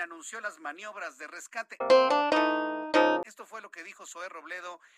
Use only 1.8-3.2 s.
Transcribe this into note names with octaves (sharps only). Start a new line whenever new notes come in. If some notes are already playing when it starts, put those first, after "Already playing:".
Already playing: C3 G3 A#3
C4
D4
E3 A3 D#4
C#3 F3 A#3 D#4